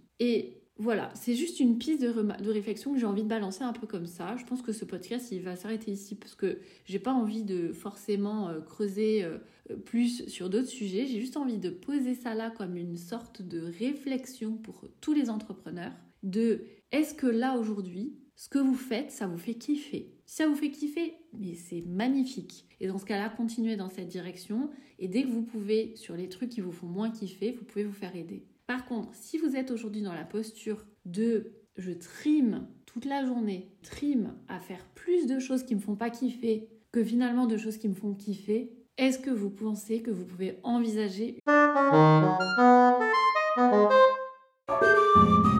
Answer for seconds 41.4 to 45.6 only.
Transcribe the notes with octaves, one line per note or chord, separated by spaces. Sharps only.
D4
C#4
D#3
F#3
F6
B3
A4
C6
D#5
B3
G#3
C5
C#5 E5 A5 D6
G#4 A4 G6
D6
F2 A2 G#3
C#2 A2 C3 D#6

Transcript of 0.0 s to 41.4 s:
Et voilà, c'est juste une piste de, réflexion que j'ai envie de balancer un peu comme ça. Je pense que ce podcast, il va s'arrêter ici parce que j'ai pas envie de forcément euh, creuser euh, plus sur d'autres sujets. J'ai juste envie de poser ça là comme une sorte de réflexion pour tous les entrepreneurs de est-ce que là aujourd'hui, ce que vous faites, ça vous fait kiffer? Si ça vous fait kiffer, mais c'est magnifique. Et dans ce cas-là, continuez dans cette direction. Et dès que vous pouvez, sur les trucs qui vous font moins kiffer, vous pouvez vous faire aider. Par contre, si vous êtes aujourd'hui dans la posture de je trime toute la journée, trime à faire plus de choses qui me font pas kiffer que finalement de choses qui me font kiffer, est-ce que vous pensez que vous pouvez envisager